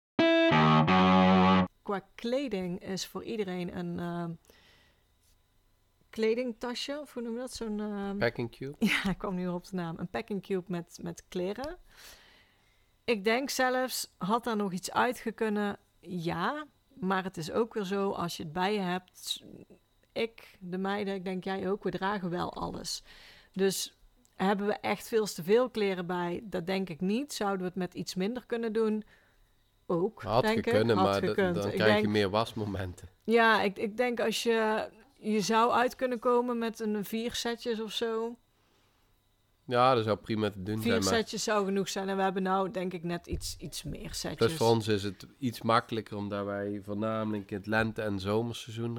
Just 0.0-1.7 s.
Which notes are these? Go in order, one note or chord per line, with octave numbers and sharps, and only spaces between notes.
E4
D#2
F#2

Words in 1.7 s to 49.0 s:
qua kleding is voor iedereen een ehm, kledingtasje, of hoe noem je dat? Zo'n ehm, Packing cube? ja, ik kwam nu op de naam. Een packing cube met, met kleren. Ik denk zelfs, had daar nog iets uitgekunnen? Ja. Maar het is ook weer zo, als je het bij je hebt... Ik, de meiden, ik denk jij ook, we dragen wel alles. Dus hebben we echt veel te veel kleren bij? Dat denk ik niet. Zouden we het met iets minder kunnen doen? Ook, Had denk ik. Had maar dan Ik krijg denk- je meer wasmomenten. Ja, ik, ik denk als je... Je zou uit kunnen komen met een vier setjes of zo. Ja, dat zou prima te doen Vier zijn. Maar setjes zou genoeg zijn. En we hebben nou denk ik net iets, iets meer setjes. dus voor ons is het iets makkelijker omdat wij voornamelijk in het lente- en zomerseizoen